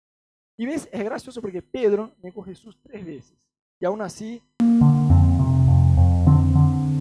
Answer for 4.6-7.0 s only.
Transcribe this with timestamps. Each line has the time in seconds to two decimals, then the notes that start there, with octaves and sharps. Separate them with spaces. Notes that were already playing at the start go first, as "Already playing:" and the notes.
Already playing: A#3
4.81 D3
5.10 F2 C4
5.39 C3
5.68 F2
5.97 F2
6.27 D3 C4
6.55 D3